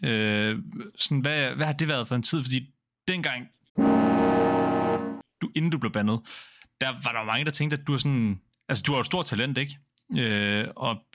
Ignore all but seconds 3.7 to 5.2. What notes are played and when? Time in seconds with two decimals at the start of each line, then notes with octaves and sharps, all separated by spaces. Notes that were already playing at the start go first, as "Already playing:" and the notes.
3.78 F#2 A#2 D#3 G3 A3 C#4